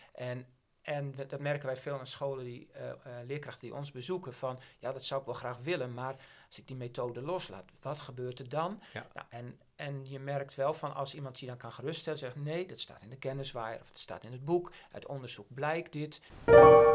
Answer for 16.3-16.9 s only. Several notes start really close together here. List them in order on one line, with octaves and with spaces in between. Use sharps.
A#4 D5 G5 C#6